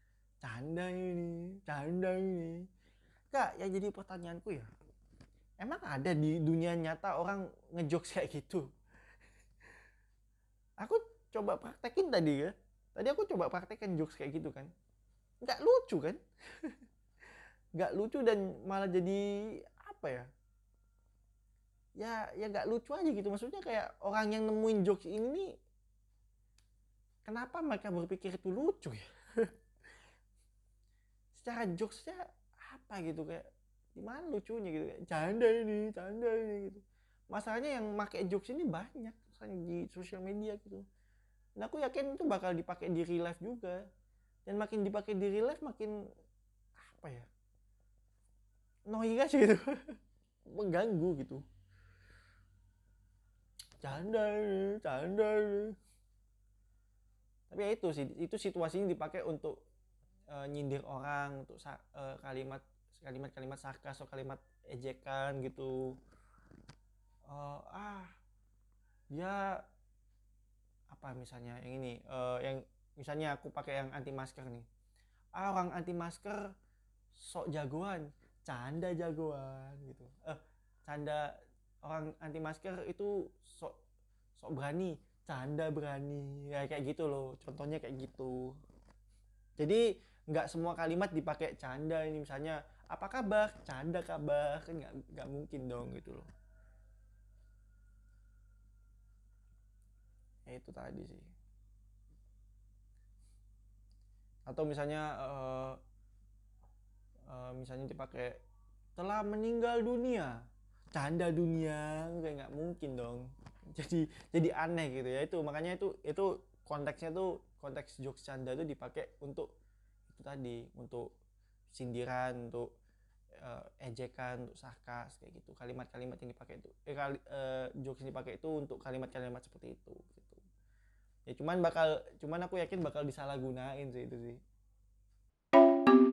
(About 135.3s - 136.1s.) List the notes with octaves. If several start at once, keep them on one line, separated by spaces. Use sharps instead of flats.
C#4 F4 C#5 E5 G5 B5
B3 C4 G4 D6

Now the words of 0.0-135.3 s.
Canda ini canda ini. Kak yang jadi pertanyaanku ya emang ada di dunia nyata orang ngejokes kayak gitu? Aku coba praktekin tadi ya. Tadi aku coba praktekin jokes kayak gitu kan. Nggak lucu kan? Nggak lucu dan malah jadi apa ya? Ya ya nggak lucu aja gitu. Maksudnya kayak orang yang nemuin jokes ini kenapa mereka berpikir itu lucu ya? Secara jokesnya apa gitu? Kayak di mana lucunya gitu? Canda ini canda ini gitu. Masalahnya yang pakai jokes ini banyak di sosial media gitu. Dan aku yakin itu bakal dipakai di real life juga. Dan makin dipakai di real life makin apa ya annoying aja gitu. Mengganggu gitu. Canda ini canda ini. Tapi ya itu sih itu situasinya dipakai untuk uh, nyindir orang untuk uh, kalimat kalimat-kalimat sarkas atau kalimat ejekan gitu. Uh, ah dia apa misalnya yang ini? Uh, yang misalnya aku pakai yang anti masker nih. Ah orang anti masker sok jagoan canda jagoan gitu. Eh canda orang anti masker itu sok sok berani canda berani ya kayak gitu loh. Contohnya kayak gitu. Jadi nggak semua kalimat dipakai canda ini. Misalnya apa kabar? Canda kabar. Kan nggak nggak mungkin dong gitu loh. Ya itu tadi sih. Atau misalnya uh, uh, misalnya dipakai telah meninggal dunia. Canda dunia. Kayak nggak mungkin dong. Jadi jadi aneh gitu ya. Itu makanya itu itu konteksnya tuh konteks jokes canda itu dipakai untuk itu tadi untuk sindiran untuk uh, ejekan untuk sarkas kayak gitu. Kalimat-kalimat yang dipakai itu eh, kali, uh, jokes yang dipakai itu untuk kalimat-kalimat seperti itu gitu. Ya cuman bakal cuman aku yakin bakal disalahgunain sih itu sih.